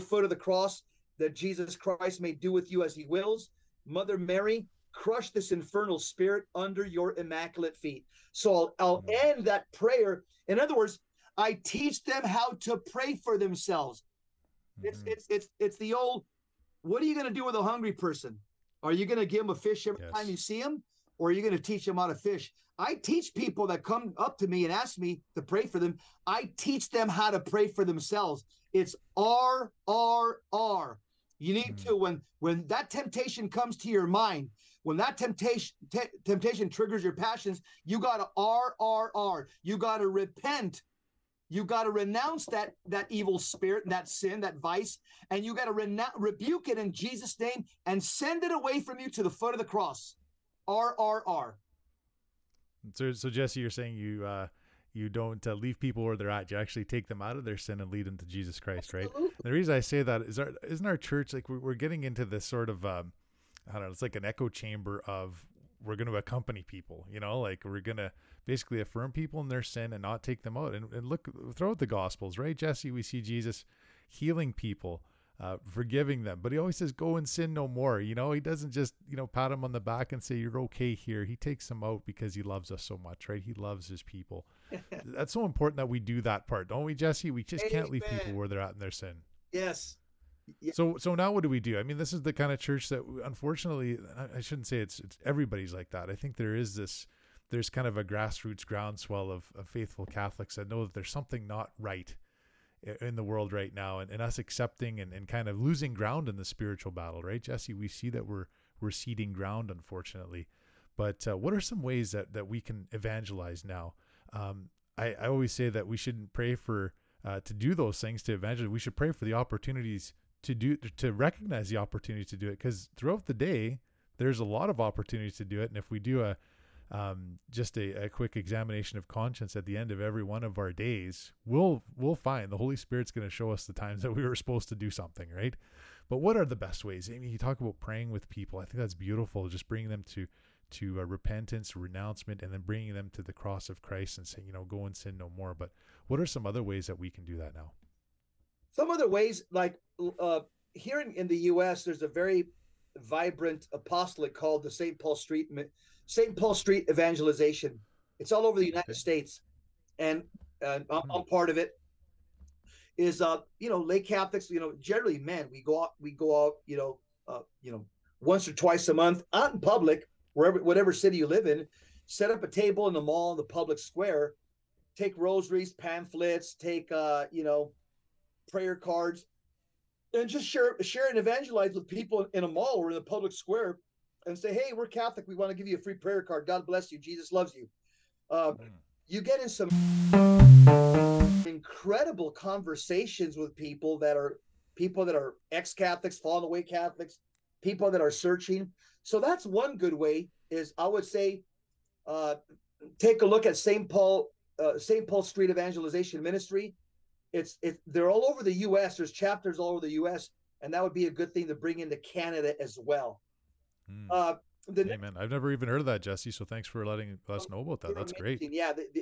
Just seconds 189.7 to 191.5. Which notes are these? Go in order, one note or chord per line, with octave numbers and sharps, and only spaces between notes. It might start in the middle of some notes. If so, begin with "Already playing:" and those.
Already playing: F3
G3
C3
D3
D#3
G3